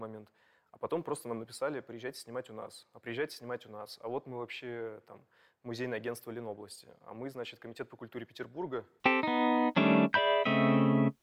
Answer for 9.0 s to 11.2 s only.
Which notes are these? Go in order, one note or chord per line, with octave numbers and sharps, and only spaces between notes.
C4 G4 A4
B3 D#4
D#3 G3 A3 C#4 D4
G#4 D5 E5 B5 G6
C#3 A3 C4 D#5 E5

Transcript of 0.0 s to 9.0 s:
момент. А потом просто нам написали, приезжайте снимать у нас, а приезжайте снимать у нас. А вот мы вообще там музейное агентство Ленобласти, а мы, значит, комитет по культуре Петербурга.